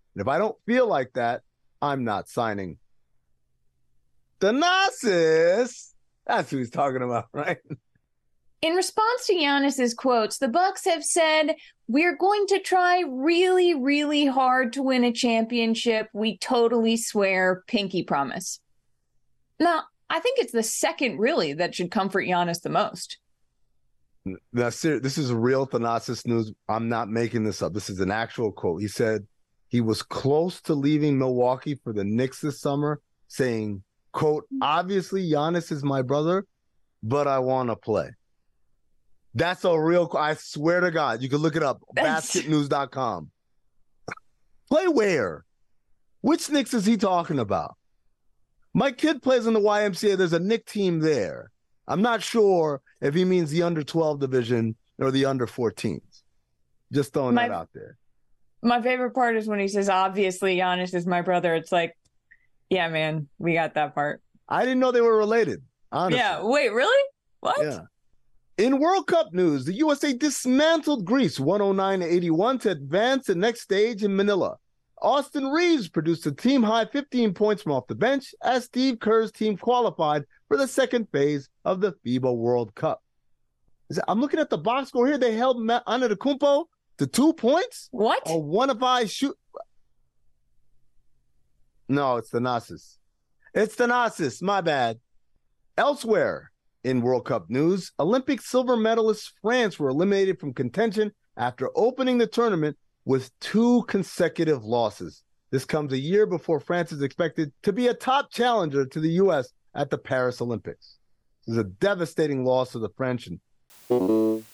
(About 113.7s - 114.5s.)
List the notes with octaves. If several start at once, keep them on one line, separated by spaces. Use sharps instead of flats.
B2
F#2
A2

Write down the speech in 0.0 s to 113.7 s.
And if I don't feel like that, I'm not signing. The Thanasis. That's who he's talking about, right? In response to Giannis's quotes, the Bucks have said, "We're going to try really, really hard to win a championship. We totally swear, pinky promise." Now, I think it's the second really that should comfort Giannis the most. That's This is real Thanasis news. I'm not making this up. This is an actual quote. He said he was close to leaving Milwaukee for the Knicks this summer, saying, "quote Obviously, Giannis is my brother, but I want to play." That's a real. I swear to God, you can look it up. Basketnews.com. Play where? Which Knicks is he talking about? My kid plays in the YMCA. There's a Nick team there. I'm not sure if he means the under 12 division or the under 14s. Just throwing My- that out there. My favorite part is when he says, "Obviously, Giannis is my brother." It's like, yeah, man, we got that part. I didn't know they were related. Honestly. Yeah. Wait, really? What? Yeah. In World Cup news, the USA dismantled Greece 109 81 to advance the next stage in Manila. Austin Reaves produced a team high 15 points from off the bench as Steve Kerr's team qualified for the second phase of the FIBA World Cup. I'm looking at the box score here. They held Ma- Antetokounmpo to two points What? or one of I shoot. No, it's Thanasis. It's Thanasis. My bad. Elsewhere in World Cup news, Olympic silver medalist France were eliminated from contention after opening the tournament with two consecutive losses. This comes a year before France is expected to be a top challenger to the U.S. at the Paris Olympics. This is a devastating loss to the French, and